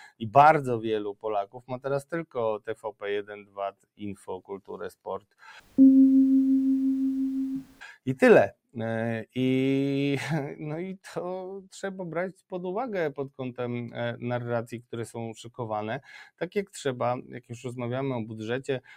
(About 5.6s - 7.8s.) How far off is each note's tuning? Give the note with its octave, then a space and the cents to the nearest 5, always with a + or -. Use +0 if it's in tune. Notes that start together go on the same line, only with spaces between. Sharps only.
C4 +35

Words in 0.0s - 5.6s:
i bardzo wielu Polaków ma teraz tylko TVP1, 2, Info, Kulturę, Sport